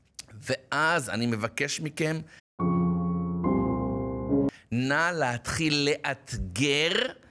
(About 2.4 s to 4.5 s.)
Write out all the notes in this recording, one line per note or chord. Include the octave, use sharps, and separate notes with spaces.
F2 C#3 F3 C#6
C2 A#2 G3 C4 C6
C#3 G#3 C#4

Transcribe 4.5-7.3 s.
נא להתחיל לאתגר